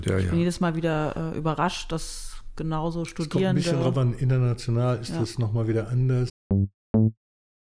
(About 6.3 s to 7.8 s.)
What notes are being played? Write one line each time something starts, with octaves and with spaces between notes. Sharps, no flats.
G2
A2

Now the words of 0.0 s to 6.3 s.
Ich ja, bin ja. jedes Mal wieder äh, überrascht, dass genauso Studierende. Es kommt ein bisschen drauf an, international ist ja. das nochmal wieder anders.